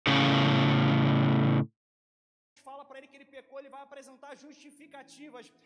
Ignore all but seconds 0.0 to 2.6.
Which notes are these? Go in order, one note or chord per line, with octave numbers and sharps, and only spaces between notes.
A2 C#3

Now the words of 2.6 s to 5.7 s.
fala para ele que ele pecou, ele vai apresentar justificativas.